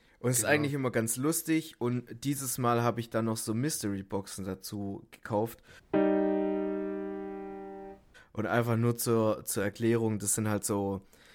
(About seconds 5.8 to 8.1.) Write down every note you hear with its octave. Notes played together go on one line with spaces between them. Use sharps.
G3 D#4